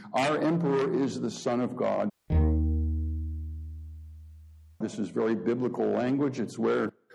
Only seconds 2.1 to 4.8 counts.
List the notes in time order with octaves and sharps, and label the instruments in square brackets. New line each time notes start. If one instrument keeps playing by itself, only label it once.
[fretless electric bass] D#2 D#3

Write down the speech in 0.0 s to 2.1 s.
Our emperor is the Son of God.